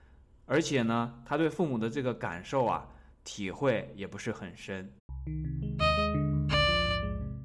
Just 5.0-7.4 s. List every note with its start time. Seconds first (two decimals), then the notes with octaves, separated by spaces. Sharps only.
5.09 C2
5.27 D#3
5.44 C3
5.62 G#3
5.80 D#2 D#5
5.97 G#3
6.14 D3
6.33 D#2
6.50 A#1 D5
6.68 F3
6.86 G#2
7.03 G#3
7.21 C3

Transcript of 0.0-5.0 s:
而且呢，他对父母的这个感受啊体会也不是很深。